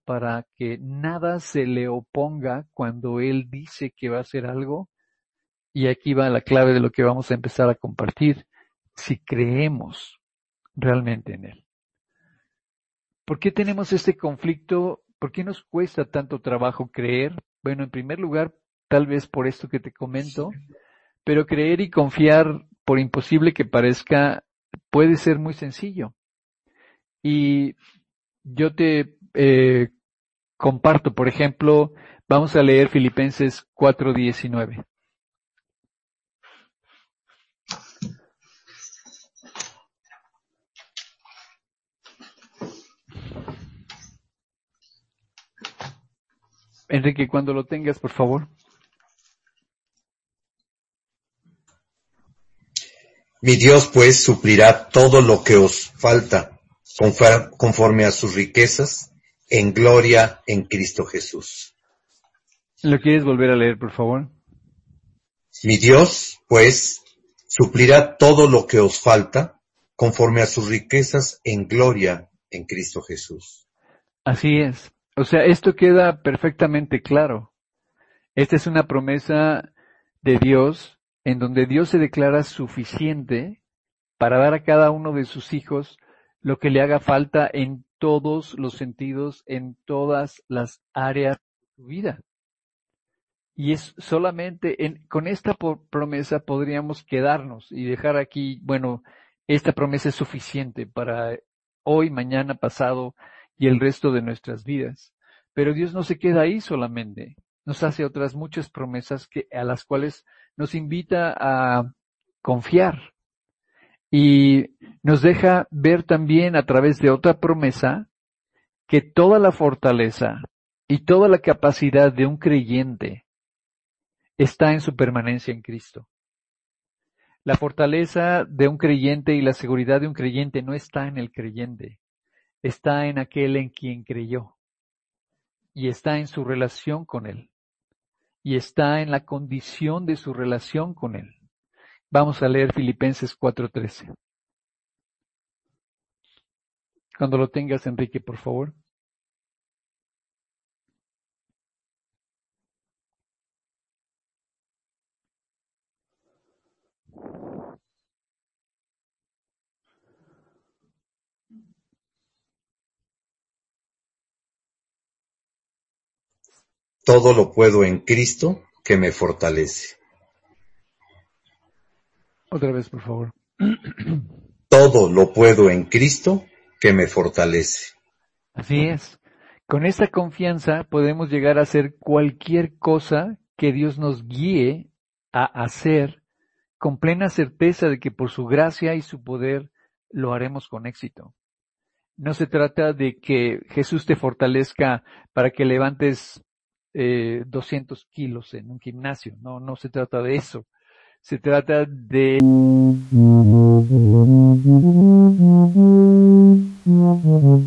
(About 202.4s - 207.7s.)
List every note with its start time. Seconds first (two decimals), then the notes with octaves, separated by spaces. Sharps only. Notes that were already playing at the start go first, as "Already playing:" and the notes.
Already playing: C3
203.11 C3
203.15 A#2
203.44 G#2
203.52 A#2
203.89 C3
203.97 A#2
204.05 G#2
204.13 A#2
204.26 C3
204.64 C#3
204.82 F3
204.94 F3
205.01 G3
205.38 F3
205.75 G3
206.86 F3
207.23 D#3
207.42 C#3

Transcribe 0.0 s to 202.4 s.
para que nada se le oponga cuando él dice que va a hacer algo. Y aquí va la clave de lo que vamos a empezar a compartir, si creemos realmente en él. ¿Por qué tenemos este conflicto? ¿Por qué nos cuesta tanto trabajo creer? Bueno, en primer lugar, tal vez por esto que te comento, pero creer y confiar, por imposible que parezca, puede ser muy sencillo. Y yo te eh, comparto, por ejemplo, vamos a leer Filipenses 4:19. Enrique, cuando lo tengas, por favor. Mi Dios pues suplirá todo lo que os falta conforme a sus riquezas, en gloria en Cristo Jesús. ¿Lo quieres volver a leer, por favor? Mi Dios, pues, suplirá todo lo que os falta, conforme a sus riquezas en gloria en Cristo Jesús. Así es. O sea, esto queda perfectamente claro. Esta es una promesa de Dios en donde Dios se declara suficiente para dar a cada uno de sus hijos lo que le haga falta en todos los sentidos, en todas las áreas de su vida. Y es solamente en, con esta promesa podríamos quedarnos y dejar aquí, bueno, esta promesa es suficiente para hoy, mañana, pasado y el resto de nuestras vidas. Pero Dios no se queda ahí solamente. Nos hace otras muchas promesas que, a las cuales nos invita a confiar, y nos deja ver también a través de otra promesa que toda la fortaleza y toda la capacidad de un creyente está en su permanencia en Cristo. La fortaleza de un creyente y la seguridad de un creyente no está en el creyente, está en aquel en quien creyó y está en su relación con él y está en la condición de su relación con él. Vamos a leer Filipenses 4:13. Cuando lo tengas, Enrique, por favor. Todo lo puedo en Cristo que me fortalece. Otra vez, por favor. Todo lo puedo en Cristo que me fortalece. Así es. Con esta confianza podemos llegar a hacer cualquier cosa que Dios nos guíe a hacer con plena certeza de que por su gracia y su poder lo haremos con éxito. No se trata de que Jesús te fortalezca para que levantes eh, 200 kilos en un gimnasio. No, no se trata de eso. Se trata de